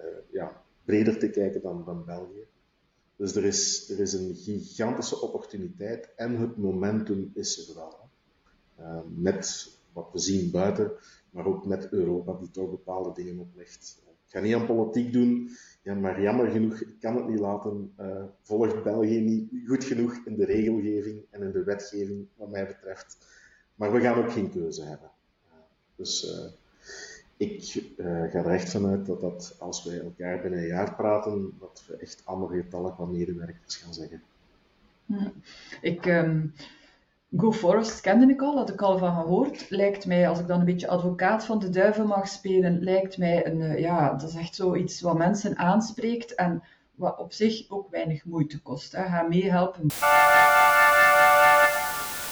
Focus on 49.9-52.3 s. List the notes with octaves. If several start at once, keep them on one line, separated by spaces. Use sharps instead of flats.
D5 F5 F#5 A5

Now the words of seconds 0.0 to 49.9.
ja, breder te kijken dan, dan België. Dus er is, er is een gigantische opportuniteit en het momentum is er wel. Uh, met wat we zien buiten, maar ook met Europa die toch bepaalde dingen oplegt. Ik ga niet aan politiek doen, ja, maar jammer genoeg, ik kan het niet laten, uh, volgt België niet goed genoeg in de regelgeving en in de wetgeving, wat mij betreft. Maar we gaan ook geen keuze hebben. Uh, dus ik uh, ga er echt vanuit dat, dat als wij elkaar binnen een jaar praten, dat we echt andere getallen van medewerkers gaan zeggen. Ik, um, Go Forest kende ik al, had ik al van gehoord. Lijkt mij, als ik dan een beetje advocaat van de duivel mag spelen, lijkt mij een, uh, ja, dat is echt zoiets wat mensen aanspreekt en wat op zich ook weinig moeite kost. Hè. Ga meehelpen